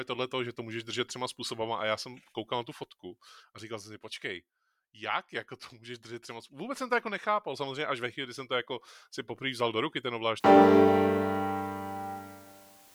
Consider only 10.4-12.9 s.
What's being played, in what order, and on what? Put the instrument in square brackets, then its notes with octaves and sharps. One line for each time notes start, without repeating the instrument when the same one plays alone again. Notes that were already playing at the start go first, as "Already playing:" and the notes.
[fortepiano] G2 A3 G4 A#4 D5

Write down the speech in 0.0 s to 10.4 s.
tohle, že to můžeš držet třema způsobama a já jsem koukal na tu fotku a říkal jsem si, počkej, jak jako to můžeš držet třeba... Vůbec jsem to jako nechápal, samozřejmě až ve chvíli, kdy jsem to jako si poprvé vzal do ruky ten ovladač,